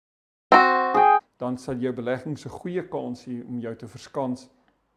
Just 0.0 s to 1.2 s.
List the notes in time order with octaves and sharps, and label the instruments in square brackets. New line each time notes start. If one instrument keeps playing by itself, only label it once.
[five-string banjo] C4 F#4
[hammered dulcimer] G#4 G5